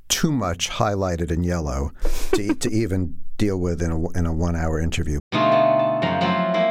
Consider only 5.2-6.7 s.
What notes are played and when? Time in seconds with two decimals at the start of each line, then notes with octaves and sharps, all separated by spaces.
5.32 B2 D3 A3 D#4 F4 G#4
5.52 B3 A5
5.79 A5
6.02 F#2 C#3 F3 A#5
6.21 F3 F#3 A3 C4 E4 F4
6.54 G#3 A#3 E4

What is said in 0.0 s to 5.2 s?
too much highlighted in yellow to, to even deal with in a, in a one hour interview.